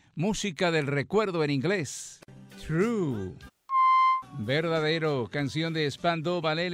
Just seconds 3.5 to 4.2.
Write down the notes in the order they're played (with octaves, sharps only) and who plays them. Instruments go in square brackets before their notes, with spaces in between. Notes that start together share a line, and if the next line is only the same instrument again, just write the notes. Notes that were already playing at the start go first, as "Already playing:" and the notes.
[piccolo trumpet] C6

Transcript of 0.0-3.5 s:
Música del recuerdo en inglés. True.